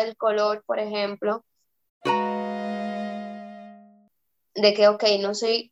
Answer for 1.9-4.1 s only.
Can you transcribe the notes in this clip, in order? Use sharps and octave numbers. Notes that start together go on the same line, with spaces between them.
G#3 F#4 B4 D#5 F5 A#5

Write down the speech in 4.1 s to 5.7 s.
de que, ok, no soy